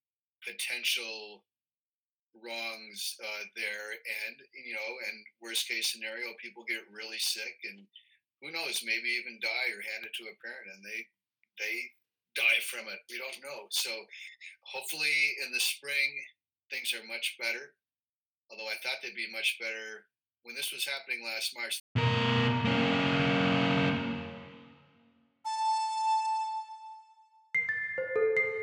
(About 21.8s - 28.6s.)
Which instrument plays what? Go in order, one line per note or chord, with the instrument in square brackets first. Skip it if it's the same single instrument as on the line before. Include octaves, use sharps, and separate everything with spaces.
[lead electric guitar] B2 A#4
A#3 C#4
[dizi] A5
[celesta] C7
A6
C5
A4
C7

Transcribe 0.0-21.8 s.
potential wrongs uh, there, and you know, and worst case scenario, people get really sick, and who knows, maybe even die or hand it to a parent, and they they die from it. We don't know. So hopefully, in the spring, things are much better. Although I thought they'd be much better when this was happening last March.